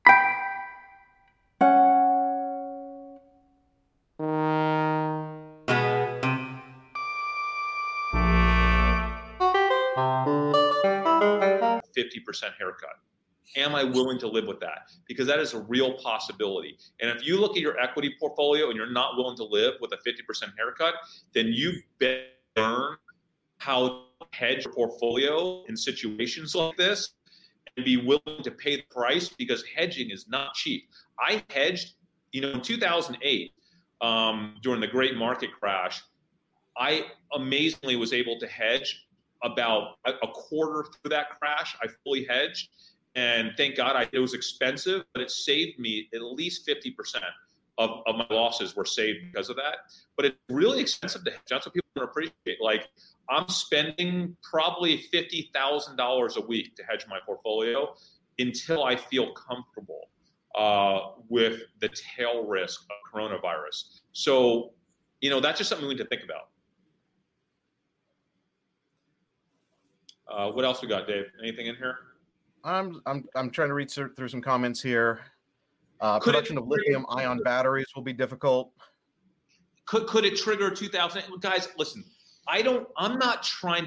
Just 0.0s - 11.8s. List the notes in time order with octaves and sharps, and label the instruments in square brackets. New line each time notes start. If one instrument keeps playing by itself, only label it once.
[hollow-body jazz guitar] G5 B5
[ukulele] C#4 F#5
[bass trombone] D#3
[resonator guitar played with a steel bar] B2 G#3 B3
C3
[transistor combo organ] D6
[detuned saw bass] A#1 [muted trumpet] A3
[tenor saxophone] F#4
G4
C5
C3
D3
D5
D5
G3
E4
G#3
G3
A#3